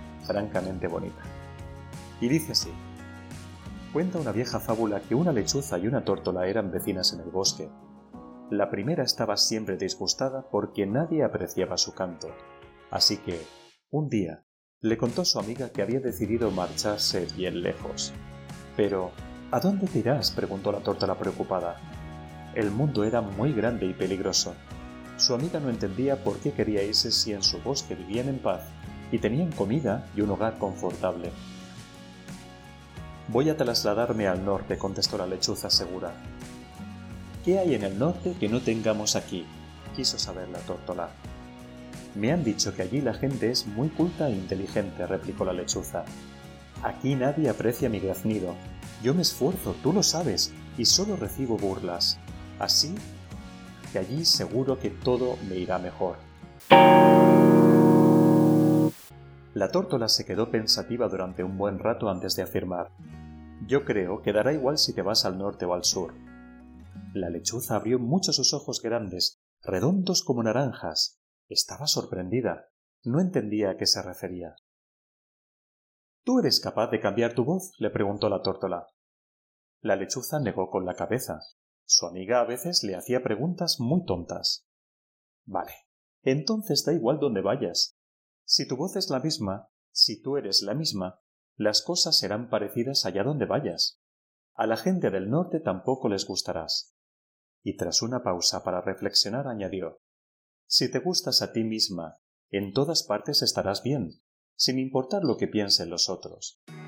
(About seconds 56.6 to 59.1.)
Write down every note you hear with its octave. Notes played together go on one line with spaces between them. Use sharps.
A#2 D#3 F#3 C#5 G5 A#5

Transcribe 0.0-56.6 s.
francamente bonita. Y dice así. Cuenta una vieja fábula que una lechuza y una tórtola eran vecinas en el bosque. La primera estaba siempre disgustada porque nadie apreciaba su canto. Así que, un día, le contó a su amiga que había decidido marcharse bien lejos. Pero, ¿a dónde irás? preguntó la tórtola preocupada. El mundo era muy grande y peligroso. Su amiga no entendía por qué quería irse si en su bosque vivían en paz y tenían comida y un hogar confortable. Voy a trasladarme al norte, contestó la lechuza segura. ¿Qué hay en el norte que no tengamos aquí? quiso saber la tórtola. Me han dicho que allí la gente es muy culta e inteligente, replicó la lechuza. Aquí nadie aprecia mi graznido. Yo me esfuerzo, tú lo sabes, y solo recibo burlas. Así allí seguro que todo me irá mejor.